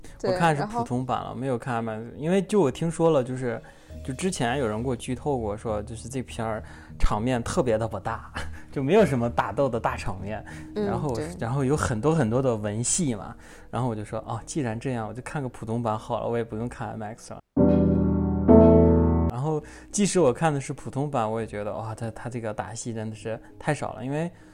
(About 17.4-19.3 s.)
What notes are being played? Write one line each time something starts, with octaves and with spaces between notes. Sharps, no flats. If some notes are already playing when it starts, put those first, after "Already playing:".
E2 B2 G3 D4
E2 B2 A3 E4 A4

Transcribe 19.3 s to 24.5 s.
然后即使我看的是普通版，我也觉得哇，他他这个打戏真的是太少了，因为。